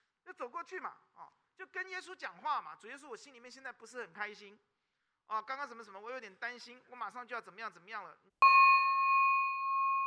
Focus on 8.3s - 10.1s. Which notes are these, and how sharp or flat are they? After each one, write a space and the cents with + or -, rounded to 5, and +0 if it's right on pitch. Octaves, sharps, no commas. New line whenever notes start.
C#6 -40